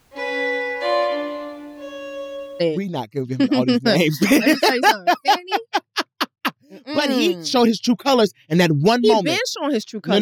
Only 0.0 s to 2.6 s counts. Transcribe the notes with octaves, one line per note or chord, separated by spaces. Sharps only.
C#4 B4
F4 D5
D4
C#5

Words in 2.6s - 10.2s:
it. We not giving him all these names. Let me tell you something. Fanny. But he Mm. showed his true colors in that one He moment. been showing his true No, colors.